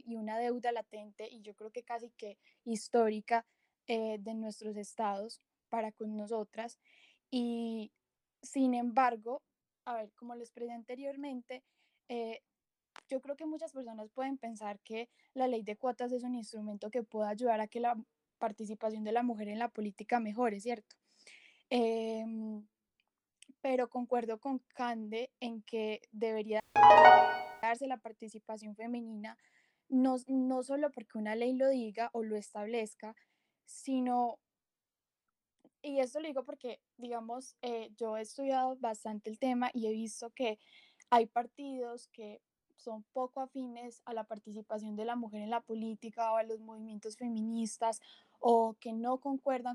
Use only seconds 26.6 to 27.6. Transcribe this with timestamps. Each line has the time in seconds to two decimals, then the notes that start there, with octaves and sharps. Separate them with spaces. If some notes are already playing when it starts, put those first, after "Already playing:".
26.76 G#5
26.83 B5
26.90 D#5
26.97 A#5
27.05 F#5